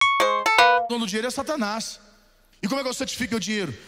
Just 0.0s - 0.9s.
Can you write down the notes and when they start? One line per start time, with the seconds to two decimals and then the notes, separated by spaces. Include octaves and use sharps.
0.01 C#6
0.20 G#3 C5
0.46 A4
0.58 A#3 B4